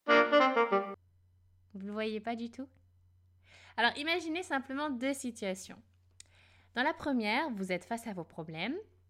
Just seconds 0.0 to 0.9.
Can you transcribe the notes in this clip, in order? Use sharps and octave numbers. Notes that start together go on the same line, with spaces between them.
A#3 D4
D4
C4
A#3
G3